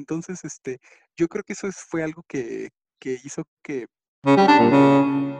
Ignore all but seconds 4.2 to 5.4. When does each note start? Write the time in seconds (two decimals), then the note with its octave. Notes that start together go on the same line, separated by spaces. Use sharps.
4.26 C#3
4.37 G3
4.48 D4
4.59 A#2
4.70 C#3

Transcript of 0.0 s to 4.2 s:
Entonces, este, yo creo que eso fue algo que, hizo que